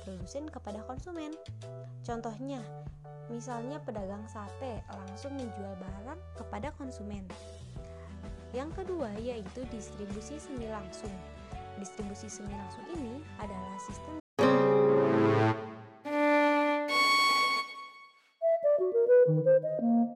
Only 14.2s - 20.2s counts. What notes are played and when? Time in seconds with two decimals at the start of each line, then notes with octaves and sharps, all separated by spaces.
14.39 C#3 G3 C4 G#4
14.78 A2
16.10 D4
16.91 C#6
18.42 E5
18.64 D5
18.80 F#4
18.93 A#4
19.08 B4
19.27 D#3
19.45 C5
19.63 D#5
19.81 A#3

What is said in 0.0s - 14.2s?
produsen kepada konsumen. Contohnya, misalnya pedagang sate langsung menjual barang kepada konsumen. Yang kedua yaitu distribusi semi langsung. Distribusi semi langsung ini adalah sistem